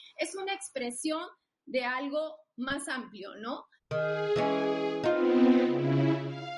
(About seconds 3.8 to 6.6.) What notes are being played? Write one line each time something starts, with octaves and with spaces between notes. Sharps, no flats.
D#3 G#4
E3 G#3 C#4
B3 C4 D#4 F4
C#3 E4
F5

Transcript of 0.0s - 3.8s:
es una expresión de algo más amplio, ¿no?